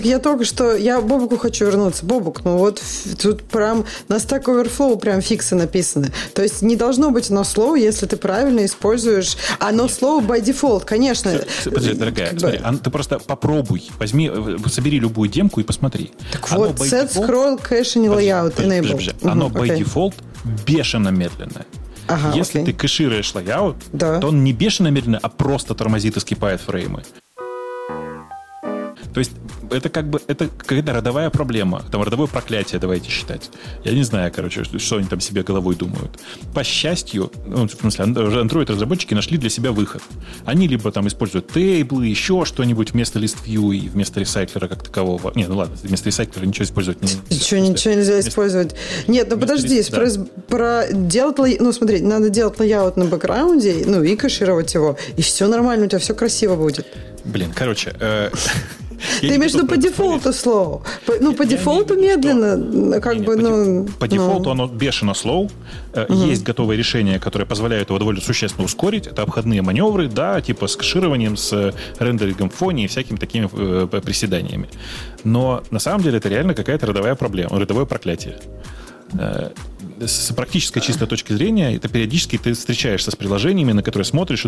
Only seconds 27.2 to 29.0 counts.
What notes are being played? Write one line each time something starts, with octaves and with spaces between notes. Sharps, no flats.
F#4 B4 D#6
D#2
G5
G#3 B3 D#4 D5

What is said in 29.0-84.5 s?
То есть это как бы это какая-то родовая проблема, там родовое проклятие, давайте считать. Я не знаю, короче, что они там себе головой думают. По счастью, ну, в смысле, Android-разработчики нашли для себя выход. Они либо там используют тейблы, еще что-нибудь вместо ListView и вместо ресайклера как такового. Не, ну ладно, вместо ресайклера ничего использовать нельзя. Ничего, ничего нельзя вместо... использовать. Нет, ну подожди, да. про, про делать, ну смотри, надо делать layout на бэкграунде, ну и кэшировать его, и все нормально, у тебя все красиво будет. Блин, короче, э, Ты имеешь в виду по дефолту slow? Ну, по дефолту медленно, как бы, ну... По ну. дефолту оно бешено slow. Э, есть готовые решения, которые позволяют его довольно существенно ускорить. Это обходные маневры, да, типа с кэшированием, с рендерингом в фоне и всякими такими э, приседаниями. Но на самом деле это реально какая-то родовая проблема, родовое проклятие э, с практической чистой точки зрения, это периодически ты встречаешься с приложениями, на которые смотришь и